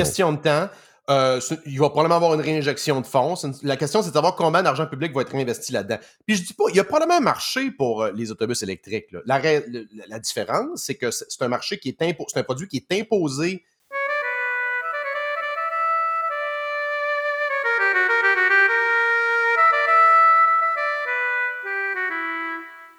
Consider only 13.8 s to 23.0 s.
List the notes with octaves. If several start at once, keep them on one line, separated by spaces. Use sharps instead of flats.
C#5
D5
B4
E5
D5
C#5
D5
E5
D5
E5
E5
E5
D5
C#5
A#4
G4
F#4
A#4
G4
F#4
G4
A#4
E5
D5
E5
E5
E5
D5
B4
G4
F#4
E4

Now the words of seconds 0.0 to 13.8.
question de temps. Euh, il va probablement avoir une réinjection de fonds. Une- la question, c'est de savoir combien d'argent public va être réinvesti là-dedans. Puis je dis pas, il y a probablement un marché pour euh, les autobus électriques. là. La, le- différence, c'est que c'est un marché qui est impo- c'est un produit qui est imposé